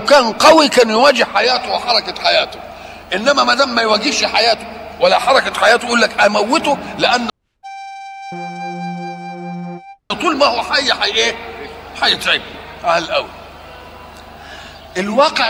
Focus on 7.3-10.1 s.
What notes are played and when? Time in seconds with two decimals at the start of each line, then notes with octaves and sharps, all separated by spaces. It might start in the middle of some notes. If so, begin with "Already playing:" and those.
7.63 G5
8.32 F3